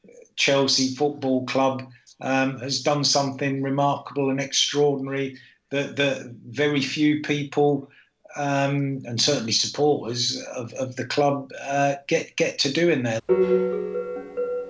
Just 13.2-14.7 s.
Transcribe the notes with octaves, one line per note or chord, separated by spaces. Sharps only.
F#3 B4
B4
G#4
B4
C#4
B4